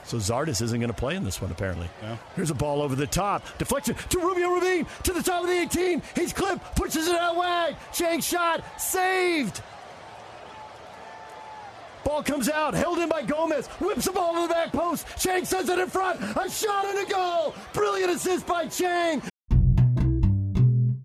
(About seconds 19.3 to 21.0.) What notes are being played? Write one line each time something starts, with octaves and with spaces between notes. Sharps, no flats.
F1 B1
B2
B1 E4
G2
B2 G#3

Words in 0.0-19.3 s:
So Zardes isn't going to play in this one, apparently. Here's a ball over the top. Deflection to Rubio Rubin to the top of the 18. He's clipped, pushes it out wide. Chang shot, saved. Ball comes out, held in by Gomez, whips the ball to the back post. Chang sends it in front. A shot and a goal. Brilliant assist by Chang.